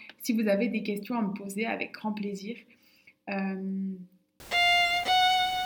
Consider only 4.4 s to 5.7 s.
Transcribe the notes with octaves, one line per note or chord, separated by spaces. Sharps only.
F5
F#5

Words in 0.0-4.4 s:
si vous avez des questions à me poser avec grand plaisir. Euh,